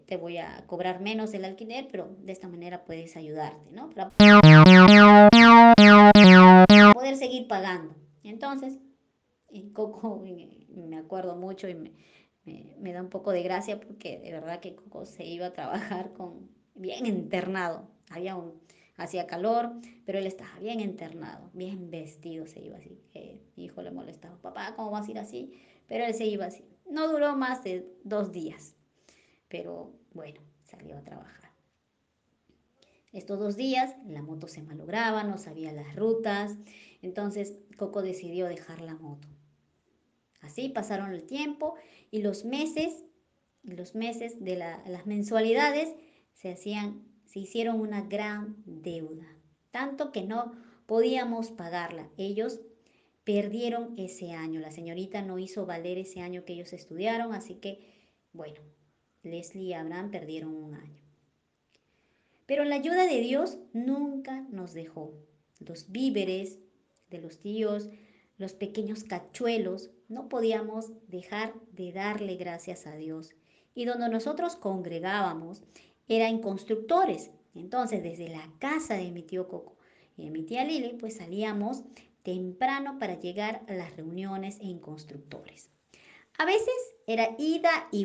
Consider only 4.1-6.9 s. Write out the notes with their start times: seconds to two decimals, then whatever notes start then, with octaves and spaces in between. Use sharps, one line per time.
4.20 G#3
4.43 D#3
4.66 F#3
4.88 G#3
5.33 A#3
5.78 G#3
6.15 G#3
6.24 F#3
6.70 G#3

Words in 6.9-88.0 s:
poder seguir pagando. Entonces, Coco, me acuerdo mucho y me, me, da un poco de gracia porque de verdad que Coco se iba a trabajar con bien internado. Había un, hacía calor, pero él estaba bien internado, bien vestido, se iba así. mi hijo le molestaba, papá, ¿cómo vas a ir así? Pero él se iba así. No duró más de dos días, pero bueno, salió a trabajar. Estos dos días la moto se malograba, no sabía las rutas, entonces Coco decidió dejar la moto. Así pasaron el tiempo y los meses, los meses de las mensualidades se hacían, se hicieron una gran deuda, tanto que no podíamos pagarla. Ellos perdieron ese año. La señorita no hizo valer ese año que ellos estudiaron, así que, bueno, Leslie y Abraham perdieron un año. Pero la ayuda de Dios nunca nos dejó. Los víveres de los tíos, los pequeños cachuelos, no podíamos dejar de darle gracias a Dios. Y donde nosotros congregábamos era en constructores. Entonces, desde la casa de mi tío Coco y de mi tía Lili, pues salíamos temprano para llegar a las reuniones en constructores. A veces era ida y